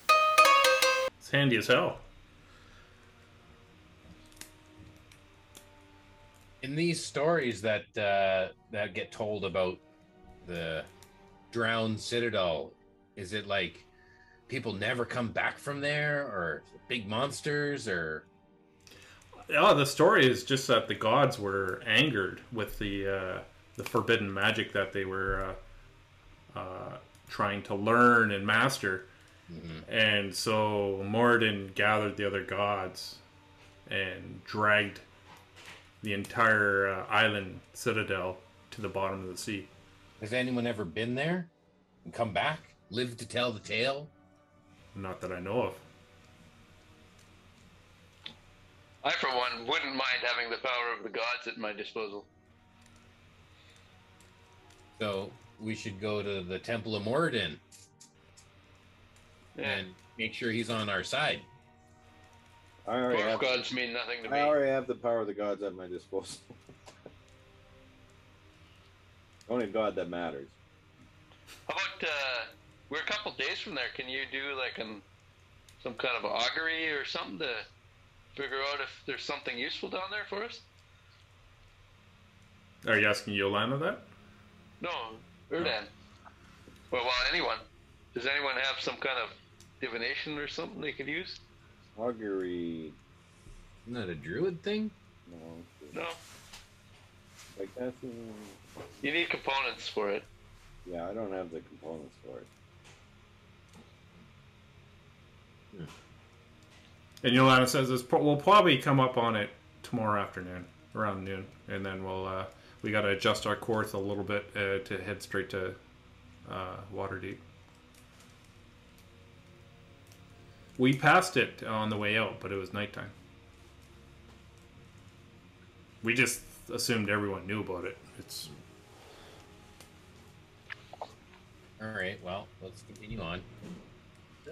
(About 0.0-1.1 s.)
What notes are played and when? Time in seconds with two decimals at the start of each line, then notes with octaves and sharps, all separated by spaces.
0.09 D#5
0.38 D#5
0.45 C#5
0.64 C5
0.82 C5